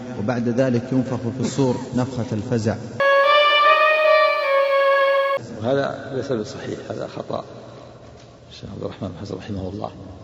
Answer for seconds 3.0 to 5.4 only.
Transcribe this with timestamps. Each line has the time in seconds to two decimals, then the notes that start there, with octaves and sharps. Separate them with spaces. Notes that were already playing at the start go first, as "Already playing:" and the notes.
Already playing: C#5
3.26 D5
3.67 D#5
4.07 D5
4.47 C#5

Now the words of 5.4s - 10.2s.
وهذا ليس بصحيح هذا خطأ. الشيخ عبد الرحمن بن حسن رحمه الله.